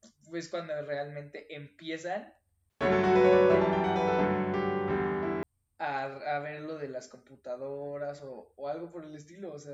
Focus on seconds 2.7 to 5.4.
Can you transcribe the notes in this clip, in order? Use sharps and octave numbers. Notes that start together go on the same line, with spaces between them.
G2 D3 F#3 A3 C#5
A4
F#4
B4
C#5
D5
F#2 E3 G3 E5
A5
G5
F#5
B4
A4
G2 D3 F#3 A3
G4
E2 D3 G3
E4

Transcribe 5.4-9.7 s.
a, a ver lo de las computadoras o, o algo por el estilo, o sea,